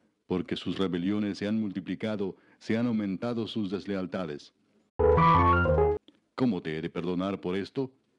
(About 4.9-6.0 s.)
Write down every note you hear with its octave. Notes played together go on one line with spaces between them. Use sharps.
D#2 G#4 A4 B4
E3 B5 C#6 D6
F2 A5 C#6
F6
D#2 C5
G#4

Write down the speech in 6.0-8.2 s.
¿Cómo te he de perdonar por esto?